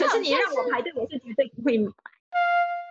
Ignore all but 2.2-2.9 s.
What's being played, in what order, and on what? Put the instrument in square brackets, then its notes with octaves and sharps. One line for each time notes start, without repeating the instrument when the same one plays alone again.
[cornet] F5